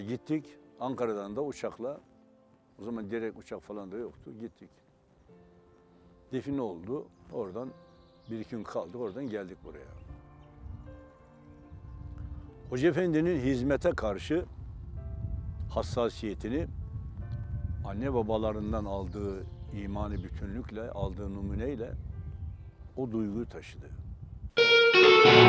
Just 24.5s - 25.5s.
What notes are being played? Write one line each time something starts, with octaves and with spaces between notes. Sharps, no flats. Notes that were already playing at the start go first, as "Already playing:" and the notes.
A#4
F#4
A4
A#2 F3 F#4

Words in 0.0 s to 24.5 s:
gittik. Ankara'dan da uçakla, o zaman direkt uçak falan da yoktu, gittik. Define oldu. Oradan bir gün kaldık, oradan geldik buraya. Hoca Efendi'nin hizmete karşı hassasiyetini anne babalarından aldığı imani bütünlükle, aldığı numuneyle o duyguyu taşıdı.